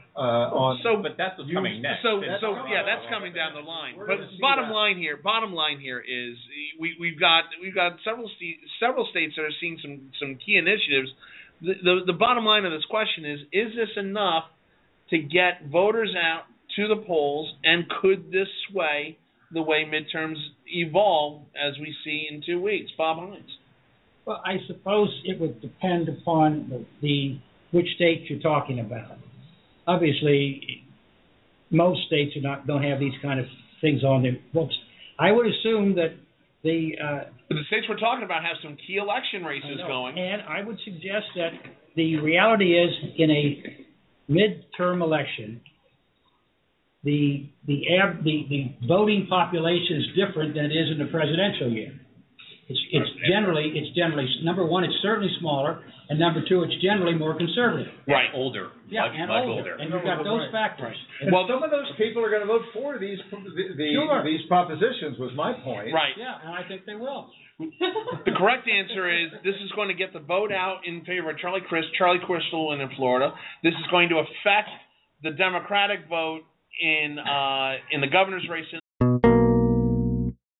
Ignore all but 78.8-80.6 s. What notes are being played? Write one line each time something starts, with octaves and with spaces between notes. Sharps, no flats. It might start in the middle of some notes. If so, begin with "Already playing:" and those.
B2
B1 E2 B2 A#3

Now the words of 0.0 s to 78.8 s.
uh, on. So, but that's what's You- coming next. So, It's- so yeah, that's coming down the line. But bottom that. line here, bottom line here is we we've got we've got several st- several states that are seeing some some key initiatives. The, the the bottom line of this question is: Is this enough to get voters out to the polls, and could this sway the way midterms evolve as we see in two weeks? Bob Hines. Well, I suppose it would depend upon the, the which state you're talking about. Obviously, most states are not don't have these kind of things on their books. I would assume that the uh, the states we're talking about have some key election races know. going. And I would suggest that the reality is, in a midterm election, the the the, the voting population is different than it is in the presidential year. It's it's generally it's generally number one, it's certainly smaller, and number two, it's generally more conservative. Right. older. Yeah, much, and much older. older. And you've got those factors. And Well- some of those people are going to vote for these the, the, Sure. these propositions. Was my point. Right. Yeah, and I think they will. The correct answer is this is going to get the vote out in favor of Charlie Crist, Charlie Crystal in Florida. This is going to affect the Democratic vote in uh, in the governor's race in